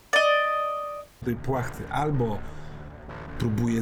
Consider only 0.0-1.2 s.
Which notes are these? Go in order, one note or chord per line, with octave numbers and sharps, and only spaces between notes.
D5 D#5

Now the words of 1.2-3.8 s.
tej płachty. Albo próbuje